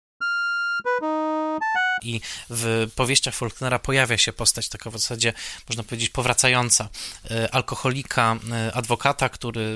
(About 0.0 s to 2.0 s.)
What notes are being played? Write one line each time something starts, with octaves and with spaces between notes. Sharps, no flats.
F6
B4
D#4
A5
F#5